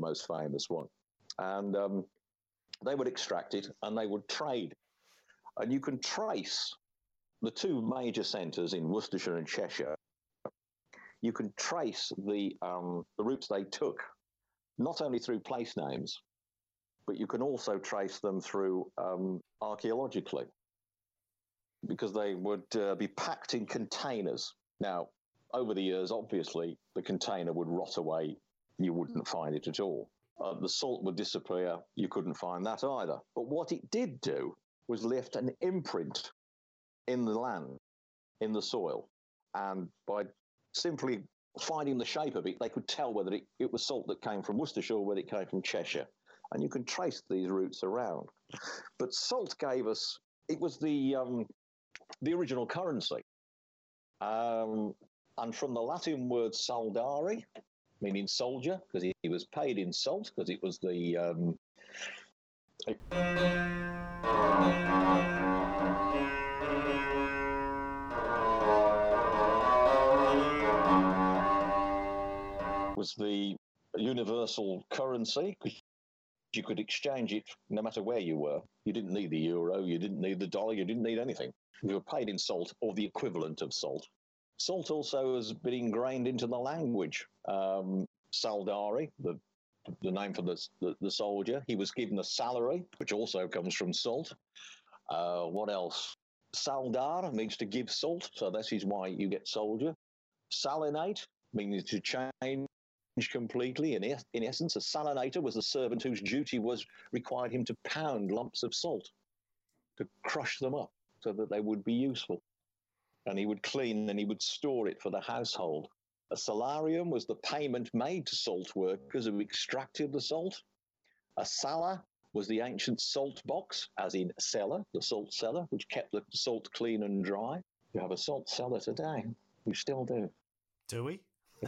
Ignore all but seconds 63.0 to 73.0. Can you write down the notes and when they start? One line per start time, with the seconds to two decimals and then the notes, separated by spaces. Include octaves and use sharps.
63.11 F3
63.36 F3
64.23 A2
64.33 G#2
64.42 G2
64.52 F#2
64.61 F3
64.86 F#2
65.00 F#2
65.10 F3
65.36 F#2
65.60 G2
65.78 F#2
65.85 G2
66.11 C#3
66.61 D3
66.68 C#3
66.75 D3
66.85 C#3
67.10 C#3
68.10 A#2
68.18 A2
68.24 A#2
68.36 A2
68.60 G#2
68.86 G#2
69.11 A#2
69.21 A2
69.32 G#2
69.43 A2
69.61 B2
69.85 C3
70.11 C#3
70.17 C3
70.25 C#3
70.35 D3
70.60 G#2
70.72 G2
70.85 F#2
70.97 F#2
71.10 F#2
71.35 G2
71.61 G2
72.59 G2